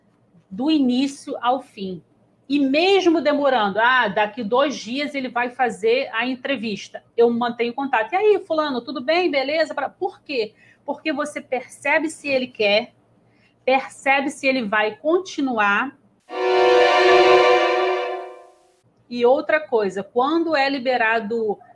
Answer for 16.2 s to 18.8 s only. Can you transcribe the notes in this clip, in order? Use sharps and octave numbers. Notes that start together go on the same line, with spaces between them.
D#4 F4 F#4 B4 C5 D5